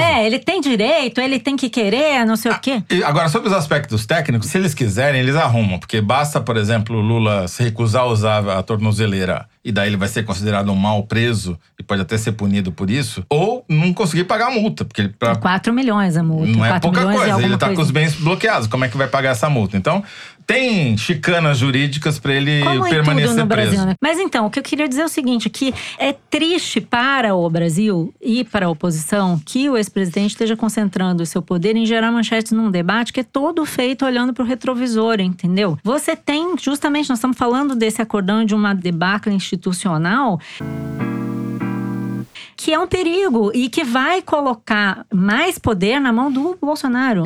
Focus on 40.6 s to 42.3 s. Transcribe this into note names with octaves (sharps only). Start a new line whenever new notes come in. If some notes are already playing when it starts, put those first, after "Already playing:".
Already playing: E2 C#3 E3 A3
B2 G3 A#3 C#4 E4
B2 G3 A#3 C#4 E4